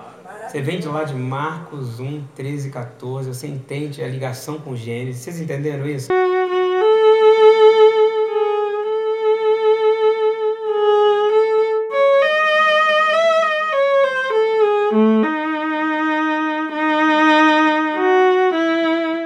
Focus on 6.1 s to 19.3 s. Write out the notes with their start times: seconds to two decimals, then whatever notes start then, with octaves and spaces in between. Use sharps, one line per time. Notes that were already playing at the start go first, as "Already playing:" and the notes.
Already playing: F#4
6.50 F#4
6.81 A4
8.30 G#4
8.91 A4
10.71 G#4
11.32 A4
11.92 C#5
12.22 D#5
13.13 E5
13.42 D#5
13.73 C#5
14.03 C5
14.33 A4
14.63 G#4
14.94 A3
15.23 D#4
16.74 D#4
17.95 F#4
18.54 E4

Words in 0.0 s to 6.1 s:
Você vem de lá de Marcos 1, 13, 14, você entende a ligação com Gênesis. Vocês entenderam isso?